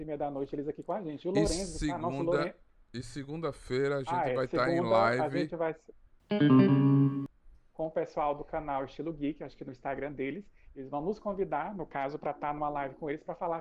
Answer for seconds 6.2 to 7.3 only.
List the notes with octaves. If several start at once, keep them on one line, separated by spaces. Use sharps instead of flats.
G#3
D3
C3
G3
C#3